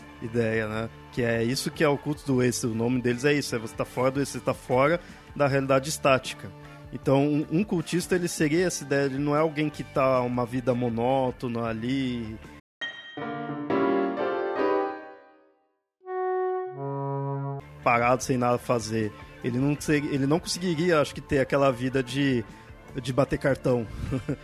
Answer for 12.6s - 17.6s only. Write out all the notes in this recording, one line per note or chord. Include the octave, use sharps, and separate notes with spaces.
A#6 G7
D3 A#3
D3
G3 A#3 C#4 E4 F4
F4 G4 A4 C5 D5
D#4 G4 B4 C#5 D#5
F#4
C#3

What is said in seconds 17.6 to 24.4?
parado sem nada fazer. Ele não, ele não conseguiria, acho que, ter aquela vida de, de bater cartão.